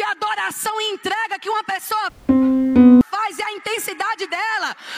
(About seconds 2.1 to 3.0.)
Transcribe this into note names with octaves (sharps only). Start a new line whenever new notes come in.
C4
B3